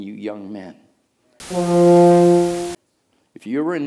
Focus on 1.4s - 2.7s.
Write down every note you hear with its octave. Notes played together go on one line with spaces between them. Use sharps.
F3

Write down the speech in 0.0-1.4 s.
you young men.